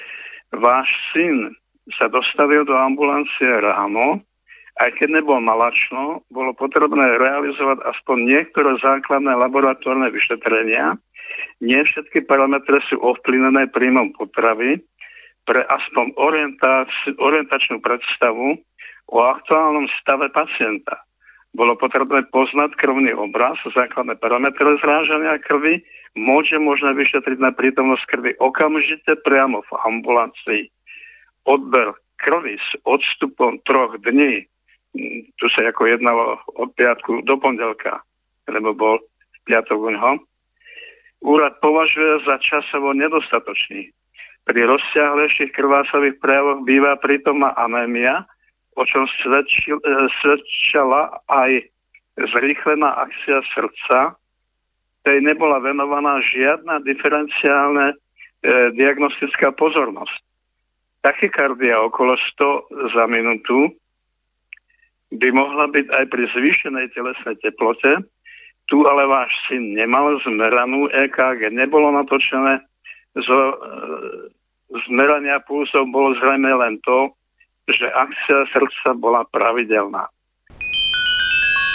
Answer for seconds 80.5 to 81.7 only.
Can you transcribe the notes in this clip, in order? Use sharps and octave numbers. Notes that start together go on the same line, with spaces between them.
D#7
G7
F#6
F#7
G6
E7
G#6
C#6